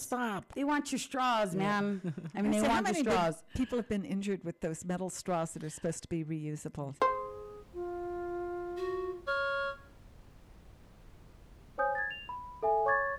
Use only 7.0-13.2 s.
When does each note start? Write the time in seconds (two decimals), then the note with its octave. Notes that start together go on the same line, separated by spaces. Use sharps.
7.02 G#4 C5
7.73 F4
8.77 F#4
9.27 C#5 F6
11.78 C5 C#5 G#5 D#6 G6
11.95 G#6 A6
12.11 F7
12.29 B5
12.63 A4 E5 G#5
12.86 C#5 C#6 D6 G#6 A6